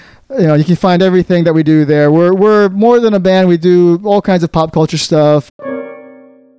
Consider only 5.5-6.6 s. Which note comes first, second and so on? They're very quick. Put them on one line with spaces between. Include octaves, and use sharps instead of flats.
D5 C#5 C4 A#4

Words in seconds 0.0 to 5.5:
you know, you can find everything that we do there. We're we're more than a band. We do all kinds of pop culture stuff.